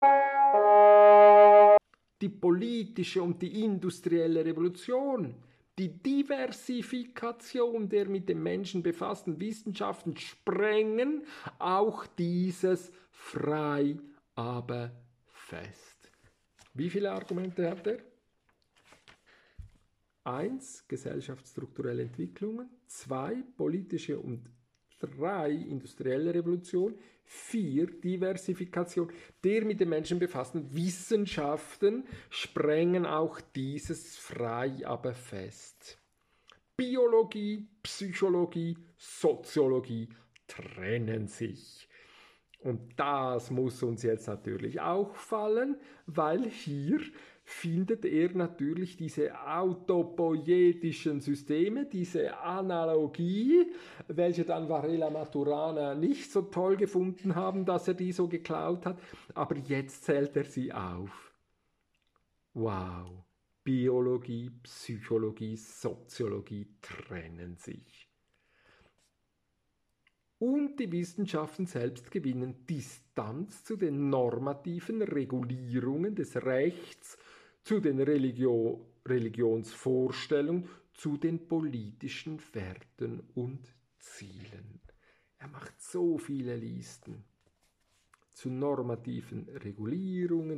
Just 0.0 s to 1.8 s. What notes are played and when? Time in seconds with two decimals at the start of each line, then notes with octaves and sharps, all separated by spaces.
0.02 C#4
0.54 G#3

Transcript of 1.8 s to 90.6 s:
die politische und die industrielle Revolution, die Diversifikation der mit dem Menschen befassten Wissenschaften sprengen auch dieses frei, aber fest. Wie viele Argumente hat er? Eins, gesellschaftsstrukturelle Entwicklungen. Zwei, politische und drei, industrielle Revolution. Vier, Diversifikation der mit den Menschen befassten Wissenschaften sprengen auch dieses frei, aber fest. Biologie, Psychologie, Soziologie trennen sich. Und das muss uns jetzt natürlich auch fallen, weil hier findet er natürlich diese autopoietischen Systeme, diese Analogie, welche dann Varela Maturana nicht so toll gefunden haben, dass er die so geklaut hat, aber jetzt zählt er sie auf. Wow, Biologie, Psychologie, Soziologie trennen sich und die Wissenschaften selbst gewinnen Distanz zu den normativen Regulierungen des Rechts, zu den Religio Religionsvorstellungen, zu den politischen Werten und Zielen. Er macht so viele Listen zu normativen Regulierungen